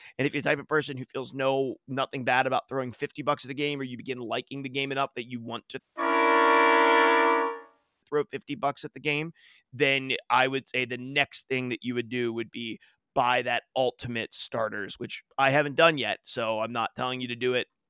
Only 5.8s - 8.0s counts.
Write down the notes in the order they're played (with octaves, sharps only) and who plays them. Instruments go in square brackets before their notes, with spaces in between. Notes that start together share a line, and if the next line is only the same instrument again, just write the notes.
[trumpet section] C#4 D4 E4 A#4 D5 C#6